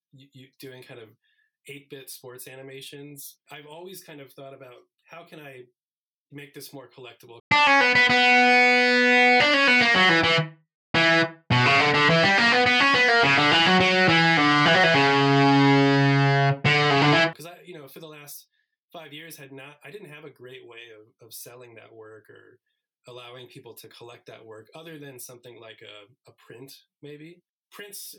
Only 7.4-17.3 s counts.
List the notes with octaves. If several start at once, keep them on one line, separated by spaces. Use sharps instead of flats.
D4
C#4
B3
B3
B3
D4
C#4
B3
A#3
F#3
E3
E3
E3
B2
C#3
D3
D3
E3
G3
A#3
B3
B3
C#4
B3
A#3
C#3
D3
E3
F#3
F#3
E3
D3
E3
F#3
E3
C#3
D3
C#3
D3
E3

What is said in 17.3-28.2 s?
Because I, you know, for the last five years had not, I didn't have a great way of, of selling that work or allowing people to collect that work other than something like a, a print maybe prints